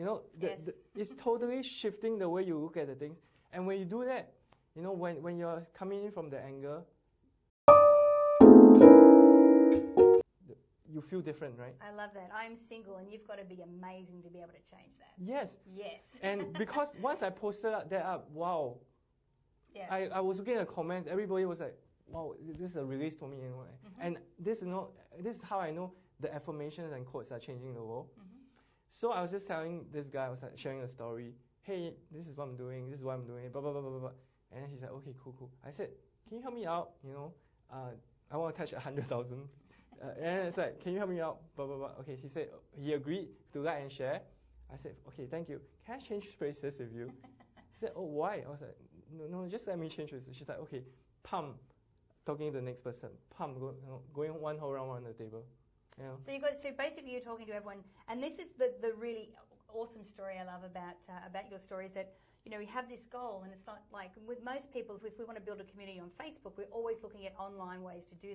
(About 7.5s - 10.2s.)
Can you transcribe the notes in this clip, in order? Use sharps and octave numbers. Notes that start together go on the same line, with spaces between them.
D5 D6 D#6
A3 B3 C4 D#4 F4 G#4
C#4 D#4 E4 A#4 B4
F#4 A#4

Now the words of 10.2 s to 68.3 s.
you feel different, right? I love that. I'm single, and you've got to be amazing to be able to change that. Yes. Yes. And because once I posted that up, wow, yeah. I, I was looking at the comments, everybody was like, wow, this is a release for me. You know? Mm-hmm. And this is, not, this is how I know the affirmations and quotes are changing the world. Mhm. So I was just telling this guy, I was like sharing a story. Hey, this is what I'm doing. This is what I'm doing. Blah blah blah blah blah. And he's like, okay, cool, cool. I said, can you help me out? You know, uh, I want to touch a hundred thousand. Uh, and it's like, can you help me out? Blah blah blah. Okay, he said he agreed to like and share. I said, okay, thank you. Can I change spaces with you? He said, oh, why? I was like, no, no, just let me change places. She's like, okay, pump, talking to the next person, pump, go, you know, going one whole round around the table. Know? So you got so basically you're talking to everyone, and this is the, the really awesome story I love about uh, about your story is that you know we have this goal, and it's not like with most people if we want to build a community on Facebook, we're always looking at online ways to do